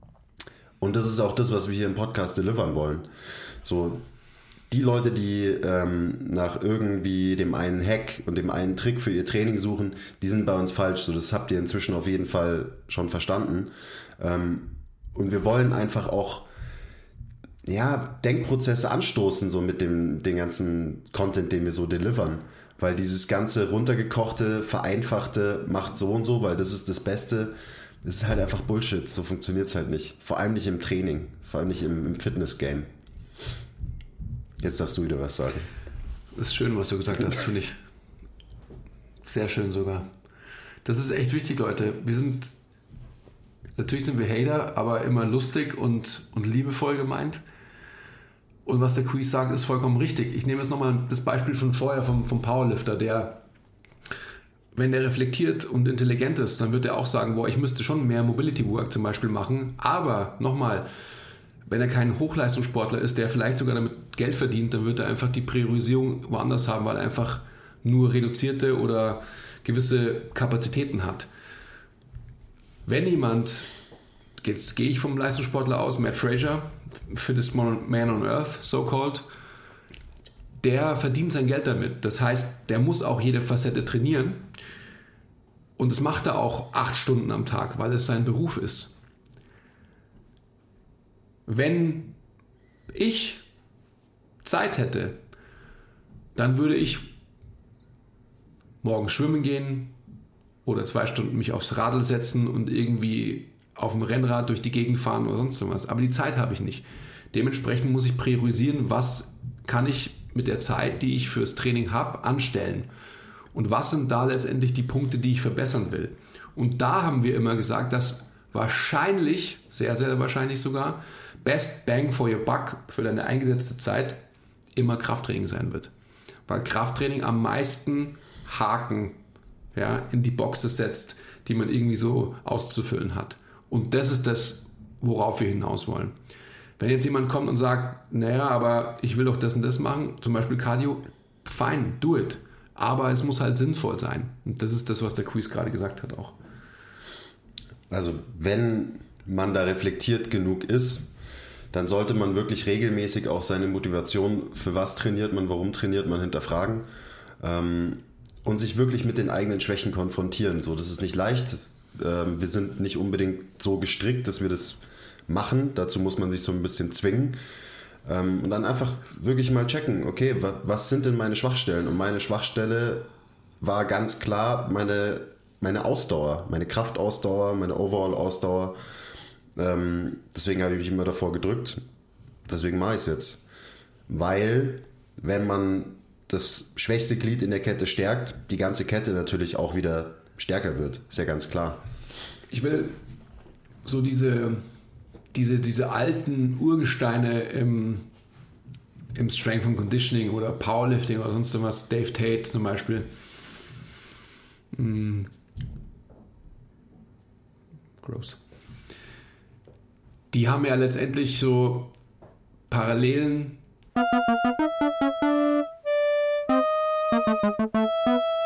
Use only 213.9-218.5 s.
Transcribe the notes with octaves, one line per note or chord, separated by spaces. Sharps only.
B3 F5
B3
A#3
B3
D#4 E5
D4
C#4
D4
D5
C4 D#5
A#3
A3
G#3
A3
A3 E5
B3